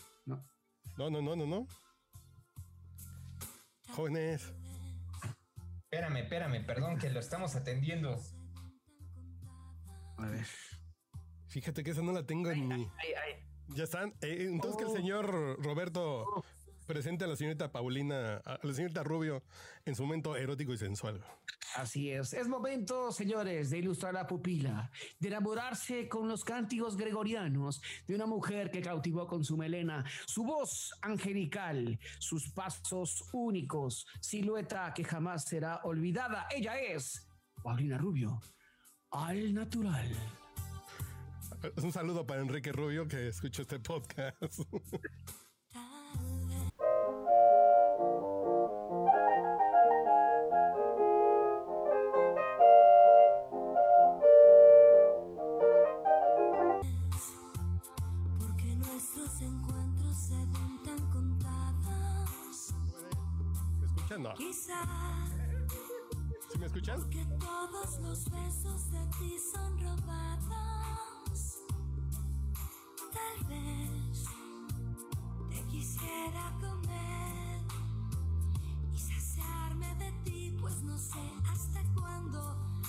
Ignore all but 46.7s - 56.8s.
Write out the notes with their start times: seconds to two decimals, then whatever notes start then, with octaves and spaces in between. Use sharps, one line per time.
46.79 A#2 C5 D#5
47.03 G#3 C4
47.26 A#2 D5 F5
47.49 G#3 C4
47.72 G2
47.96 D3 F3 A#3
48.19 G2
48.41 D3 F3 A#3
48.65 G#2
48.88 F3 A#3
49.07 G5
49.11 G#2 F5 G#5
49.26 G5 A#5
49.35 F3 A#3
49.42 F5 G#5
49.57 G#2 G5 A#5
49.73 F5 G#5
49.80 D#3 A#3
49.88 G5 A#5
50.04 G#2 F5 G#5
50.27 D#3 A#3
50.50 F2 F5 G#5
50.73 C3 G3 A#3 G#4 C5
50.96 F2 F4 G#4
51.19 C3 G3 A#3
51.42 C3
51.66 F3 G#3 C4
51.84 D5
51.89 C3 G#4 C5
52.11 F3 G#3 C4 G#4 C5
52.35 C3 C5 D#5
52.58 G3 A#3 D5 F5
52.81 C3
53.04 G3 A#3
53.27 C3
53.50 F3 G#3 C4
53.73 C3 D5 F5
53.97 F3 G#3 C4
54.20 D3 A#4 D5
54.43 F3 G#3 C4
54.67 D3
54.89 F3 G#3 C4
55.12 F2
55.36 D#3 A#3
55.59 F2 A#4 D5
55.70 A#4 D5
55.82 D#3 A#3 C5 D#5
56.05 G2 D#5 G5
56.20 D5 F5
56.28 D#3 G3
56.36 F4 G#4
56.51 G2 G4
56.59 F4
56.67 G4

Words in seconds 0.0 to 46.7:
No. No, no, no, no, no. Jóvenes. Espérame, espérame, perdón, que lo estamos atendiendo. A ver. Fíjate que esa no la tengo en mi. Ya están. Eh, entonces que el Oh. señor Roberto presente a la señorita Paulina, a la señorita Rubio en su momento erótico y sensual. Así es. Es momento, señores, de ilustrar la pupila, de enamorarse con los cánticos gregorianos de una mujer que cautivó con su melena, su voz angelical, sus pasos únicos, silueta que jamás será olvidada. Ella es Paulina Rubio, al natural. Un saludo para Enrique Rubio que escucha este podcast.